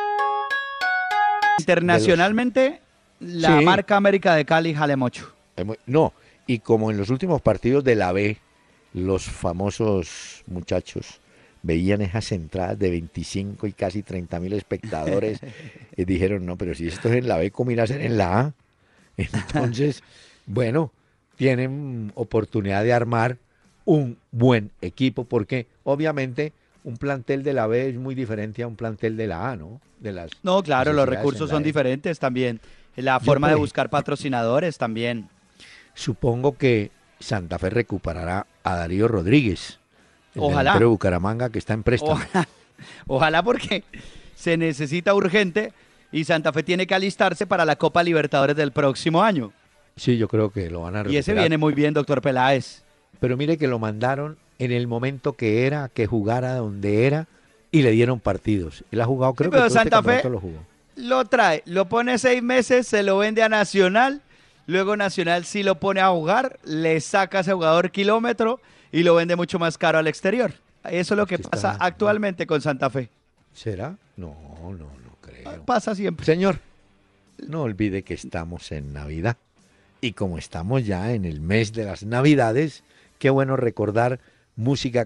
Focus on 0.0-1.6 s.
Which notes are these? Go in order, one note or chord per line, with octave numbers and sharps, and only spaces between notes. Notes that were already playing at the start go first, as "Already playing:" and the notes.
Already playing: G#4
C#5
C#5
F#5
G#4
G#4